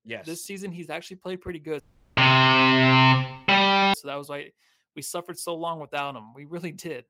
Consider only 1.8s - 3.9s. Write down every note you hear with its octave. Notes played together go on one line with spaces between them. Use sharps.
C3
G3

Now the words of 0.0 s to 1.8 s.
Yes. This season, he's actually played pretty good.